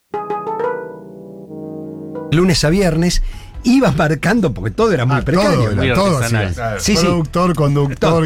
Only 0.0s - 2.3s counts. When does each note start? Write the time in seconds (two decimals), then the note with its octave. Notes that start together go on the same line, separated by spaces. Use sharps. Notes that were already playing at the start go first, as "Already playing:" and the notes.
0.13 D#2 C#3 E3 G3 G#4
0.30 G#4
0.47 A4
0.60 A#4
0.64 B4
1.48 F#2 D#3 G#3
2.15 B4